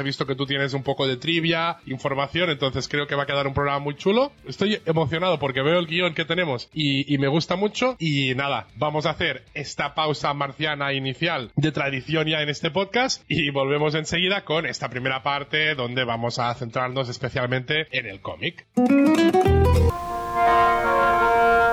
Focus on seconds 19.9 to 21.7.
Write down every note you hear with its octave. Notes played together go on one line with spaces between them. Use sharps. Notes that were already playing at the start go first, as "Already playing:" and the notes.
Already playing: F4
A#3
F5
F4 D#5 F#5
D#5 F#5
A#3 A#4 C#5
A#4
A4
A#3 A#4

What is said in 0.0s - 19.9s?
He visto que tú tienes un poco de trivia, información, entonces creo que va a quedar un programa muy chulo. Estoy emocionado porque veo el guion que tenemos y, y me gusta mucho. Y nada, vamos a hacer esta pausa marciana inicial de tradición ya en este podcast y volvemos enseguida con esta primera parte donde vamos a centrarnos especialmente en el cómic.